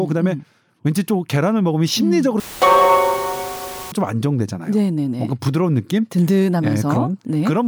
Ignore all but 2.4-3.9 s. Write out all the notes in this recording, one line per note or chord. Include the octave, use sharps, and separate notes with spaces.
C3 F#3 F#4 C#6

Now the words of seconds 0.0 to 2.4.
음, 그다음에 음. 왠지 좀 계란을 먹으면 심리적으로